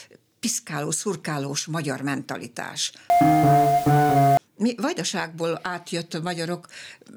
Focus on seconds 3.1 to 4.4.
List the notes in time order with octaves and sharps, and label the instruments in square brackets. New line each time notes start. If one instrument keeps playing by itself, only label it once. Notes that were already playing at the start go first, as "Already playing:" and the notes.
Already playing: [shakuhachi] F5
[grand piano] D#3
D3
[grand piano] D3 [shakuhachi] F#5
[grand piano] C#3
[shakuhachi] F5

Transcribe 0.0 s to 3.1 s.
piszkáló, szurkálós magyar mentalitás.